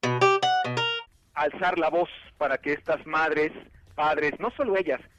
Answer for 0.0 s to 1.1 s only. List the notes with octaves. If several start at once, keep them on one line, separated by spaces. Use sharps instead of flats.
B2
G4
F#5
B2
A#4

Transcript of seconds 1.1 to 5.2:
alzar la voz para que estas madres, padres, no solo ellas,